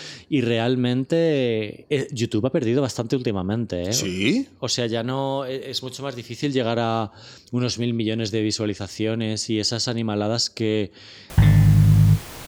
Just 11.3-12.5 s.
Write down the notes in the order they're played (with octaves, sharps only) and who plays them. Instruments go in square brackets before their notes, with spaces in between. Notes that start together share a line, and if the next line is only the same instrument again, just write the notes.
[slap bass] G#1 D3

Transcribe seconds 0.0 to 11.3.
Y realmente eh, YouTube ha perdido bastante últimamente. Sí. O sea, ya no es mucho más difícil llegar a unos mil millones de visualizaciones y esas animaladas que